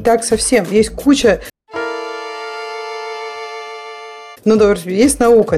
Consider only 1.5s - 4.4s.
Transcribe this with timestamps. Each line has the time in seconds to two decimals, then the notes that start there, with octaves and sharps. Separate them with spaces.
1.74 E4 A4 A#4 D5 F5